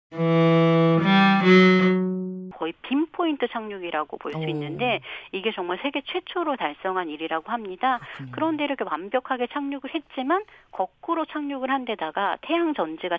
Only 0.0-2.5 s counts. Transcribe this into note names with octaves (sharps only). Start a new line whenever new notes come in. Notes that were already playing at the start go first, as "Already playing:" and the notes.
E3
G3
F#3